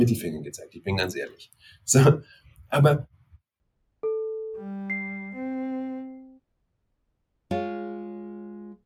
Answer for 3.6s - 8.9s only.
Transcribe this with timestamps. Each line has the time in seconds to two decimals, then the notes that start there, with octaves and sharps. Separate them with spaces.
4.03 A4
4.56 G3
4.90 C7
5.33 C4
7.51 G#3 F4 C#5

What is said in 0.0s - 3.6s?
Mittelfinger gezeigt. Ich bin ganz ehrlich. So, aber